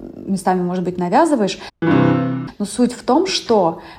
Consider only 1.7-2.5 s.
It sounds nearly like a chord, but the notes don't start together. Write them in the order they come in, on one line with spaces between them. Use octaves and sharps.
E3 G2 C3